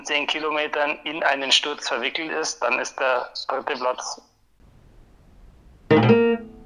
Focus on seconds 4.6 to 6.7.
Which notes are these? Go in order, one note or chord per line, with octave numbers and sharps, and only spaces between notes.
D#3
A#2
B2
A#3